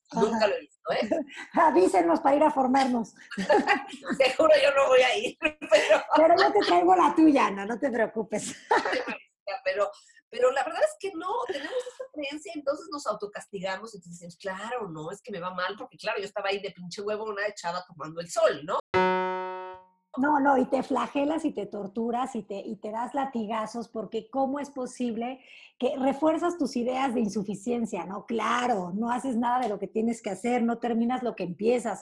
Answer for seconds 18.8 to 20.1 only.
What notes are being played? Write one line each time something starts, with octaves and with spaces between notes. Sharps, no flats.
F#3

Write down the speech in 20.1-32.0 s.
No, no, y te flagelas y te torturas y te, y te das latigazos, porque ¿cómo es posible que refuerzas tus ideas de insuficiencia, ¿no? Claro, no haces nada de lo que tienes que hacer, no terminas lo que empiezas,